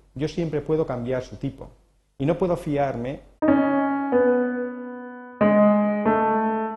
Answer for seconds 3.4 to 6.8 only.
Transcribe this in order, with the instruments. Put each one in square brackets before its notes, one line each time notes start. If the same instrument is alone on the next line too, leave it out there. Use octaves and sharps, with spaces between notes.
[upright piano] D#4
C#4
B3
G#3
A3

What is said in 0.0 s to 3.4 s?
Yo siempre puedo cambiar su tipo y no puedo fiarme